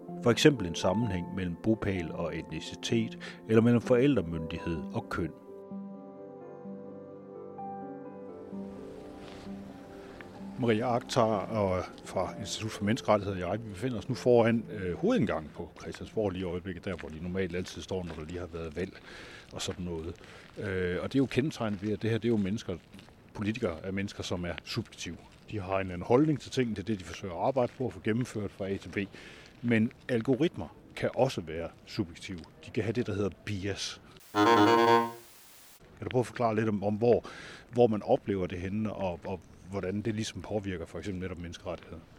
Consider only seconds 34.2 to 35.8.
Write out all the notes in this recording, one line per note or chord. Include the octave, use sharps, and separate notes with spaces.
G#2
A#2
G#2
A#2
A#2
A#2